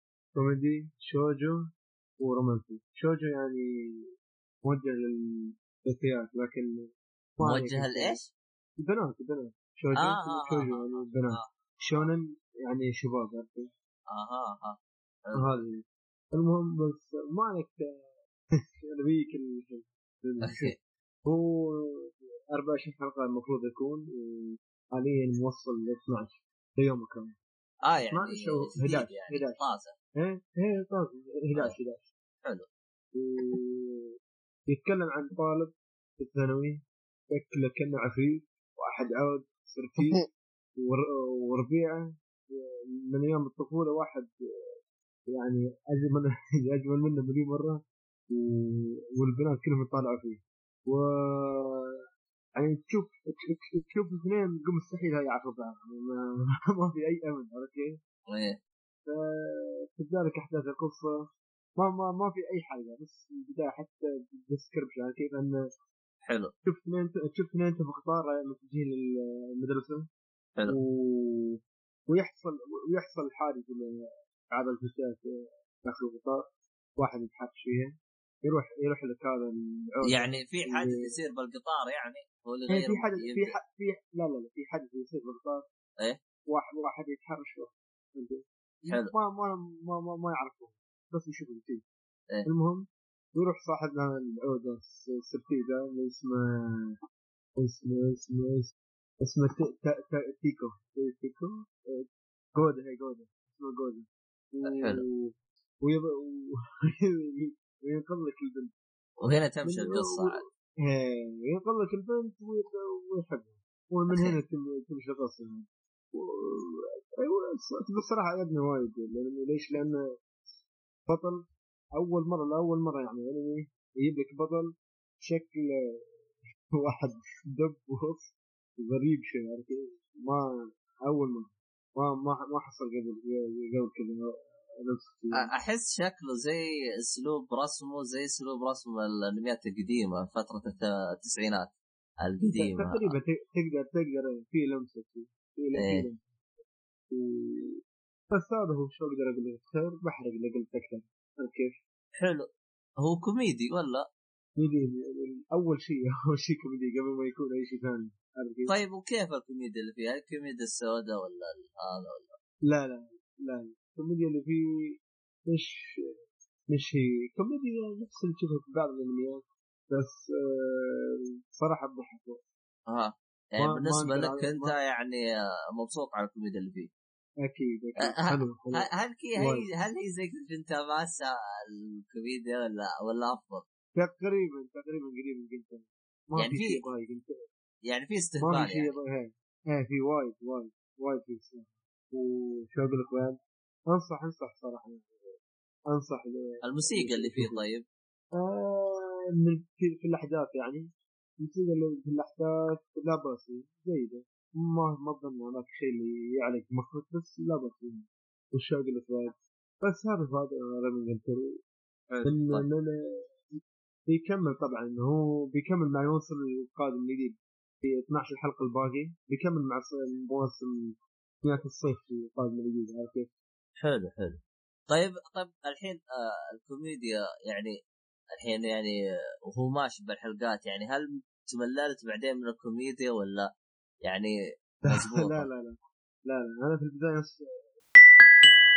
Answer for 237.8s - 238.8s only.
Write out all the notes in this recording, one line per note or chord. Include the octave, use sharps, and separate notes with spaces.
B6
G#6
F#7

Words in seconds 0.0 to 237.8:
كوميدي شوجو ورومانسي. شوجو يعني موجه للفتيات لكن موجه. لإيش؟ البنات البنات. شوجو آه، آه، شوجو آه، يعني البنات آه. شونن يعني شباب عرفت؟ أها أها. هذه. المهم بس ما عليك نبيك ال- okay هو 24 حلقة المفروض يكون وحاليا موصل ل 12 ليومه كان آه يعني 12 أو جديد 11 يعني 11. طازة. إيه إيه طازة. 11 11 حلو. و- يتكلم عن طالب في الثانوي شكله كأنه عفريت وأحد عود سرتيت ور- وربيعة من أيام الطفولة واحد يعني أجمل اجمل منه مليون مرة والبنات كلهم يطالعوا فيه. و يعني تشوف تشوف اثنين قم مستحيل هاي يعرفوا بعض ما, ما في أي أمل عرفت كيف؟ إيه فكذلك أحداث القصة. ما ما ما في أي حاجة بس البداية حتى ديسكربشن يعني كيف؟ انه حلو. شفت اثنين شفت اثنين في قطار متجهين للمدرسه حلو. و... ويحصل ويحصل حادث بعض الفتيات داخل القطار واحد يتحرش فيها يروح يروح لك هذا يعني في حادث يصير بالقطار يعني هو اللي إيه، غير في حدث في. ح... في لا لا لا في حدث يصير بالقطار إيه؟ واحد واحد يتحرش واحد. فهمت؟ حلو. ما ما ما ما, ما يعرفه بس يشوفه كذي إيه. المهم يروح صاحبنا العودة السرتيدة اللي اسمه اسمه اسمه اسمه تيكو. تيكو؟ آه، جودا هي جودا اسمه جودا حلو. وينقذ لك البنت. وهنا تمشي القصة عاد. إيه، ينقذ لك البنت ويحبها. ومن. هنا تم- تمشي القصة. أيوه بصراحة عجبني وايد. لأنه ليش؟ لأنه بطل أول مرة لأول مرة يعني أنمي يجيب لك بطل شكل واحد دب وهص غريب شوي عرفت؟ ما أول مره ما ما ما حصل قبل قبل كذا أحس شكله زي أسلوب رسمه زي أسلوب رسم الأنميات القديمة فترة الت- التسعينات القديمة تقريبا تقدر تقدر في لمسة في إيه. لمسة و- بس هذا هو شو أقدر أقول لك خير بحرق اللي قلت أكثر كيف؟ حلو هو كوميدي ولا كوميدي أول شيء أول شيء كوميدي قبل ما يكون أي شيء ثاني؟ طيب وكيف الكوميديا اللي فيها؟ الكوميديا السوداء ولا هذا ولا؟ لا لا لا الكوميديا اللي فيه مش مش هي. كوميديا نفس اللي تشوفها في بعض الأنميات بس آه، صراحة بضحك ها يعني بالنسبة لك أنت يعني آه، مبسوط على الكوميديا اللي فيه؟ أكيد أكيد. ه- حلو هل هي. هل هي زي جنتاما الكوميديا ولا ولا أفضل؟ تقريبا تقريبا قريب من ما يعني في يعني في ما استهبال يعني. إيه في وايد وايد وايد في. وشو أقول لك بعد انصح أنصح صراحة. أنصح الموسيقى اللي فيه طيب. آه من في, في الأحداث يعني. الموسيقى اللي في الأحداث لا بأس جيدة. ما ما اظن هناك شيء اللي يعلق مخك بس لا بأس فيه. وش أقول لك بعد بس هذا هذا رمي قلتر حلو. ان طيب. إنه بيكمل طبعا. هو بيكمل مع يوصل القادم الجديد. في 12 الحلقة الباقي. بيكمل مع مواسم نهايه الصيف في القادم الجديد عارف كيف؟ حلو حلو. طيب طيب الحين آه الكوميديا يعني الحين يعني آه، وهو ماشي بالحلقات يعني هل تمللت بعدين من الكوميديا ولا يعني مزبوطة لا لا لا لا لا. أنا في البداية بس